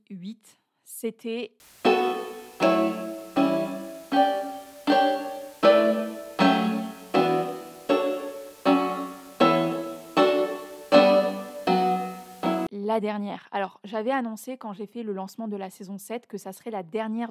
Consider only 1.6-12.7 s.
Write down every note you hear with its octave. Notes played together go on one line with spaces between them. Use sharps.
B3 F#4 A4
F#3 A3 E4 A4 C#5
E3 G3 C#4 E4
C#4 G4 D5
D4 G4 C#5
A3 E4 B4 D5
F#3 A3 C#4 G4
E3 B3 D4 F#4
D4 F#4 A4 C#5
F#3 C#4 F#4 A4 D5
E3 B3 E4 A4 C#5
D4 F#4 A4
G3 B3 D4 A4 D5
F#3 B3 F#4
F#3 B3 E4